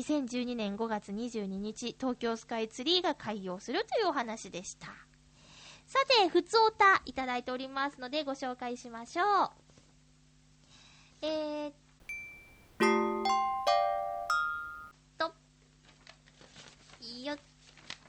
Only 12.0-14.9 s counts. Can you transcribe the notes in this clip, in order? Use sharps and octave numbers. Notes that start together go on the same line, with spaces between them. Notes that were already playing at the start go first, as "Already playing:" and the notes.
D7
A3 F4 G4 A5 D#6 C7
G5 C6
D5 F5 G5 D6
D#6 F6